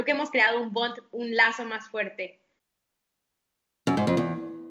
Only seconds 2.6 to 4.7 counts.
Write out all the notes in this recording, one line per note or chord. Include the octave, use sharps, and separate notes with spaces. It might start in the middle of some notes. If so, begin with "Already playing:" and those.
F#2
G#2
F2
E2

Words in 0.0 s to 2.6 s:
que hemos creado un bond, un lazo más fuerte.